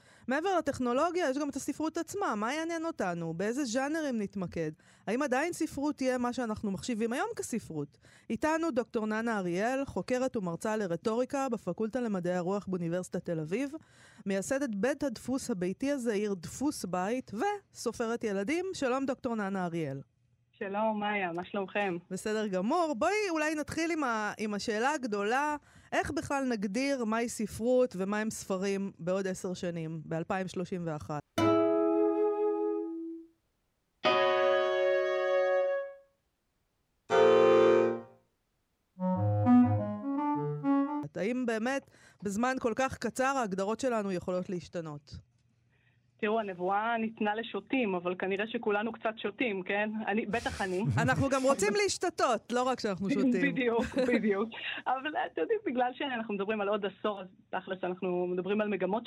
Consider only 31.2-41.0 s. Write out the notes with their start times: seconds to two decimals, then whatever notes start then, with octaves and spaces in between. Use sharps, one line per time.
31.38 E4 G#4
34.05 F#4 C#5 D#5
37.10 A#2 F3 G4 A4
38.99 F#3
39.16 G#2
39.45 B3
39.64 G#2
39.79 G#3
40.03 C#4
40.17 D4
40.36 D3
40.63 C#4
40.87 D4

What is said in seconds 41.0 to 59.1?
האם באמת בזמן כל כך קצר ההגדרות שלנו יכולות להשתנות? תראו, הנבואה ניתנה לשוטים, אבל כנראה שכולנו קצת שותים, כן? אני, בטח אני. אנחנו גם רוצים להשתתות, לא רק שאנחנו שותים. בדיוק, בדיוק. אבל אתם יודעים, בגלל שאנחנו מדברים על עוד עשור, אז תכלס אנחנו מדברים על מגמות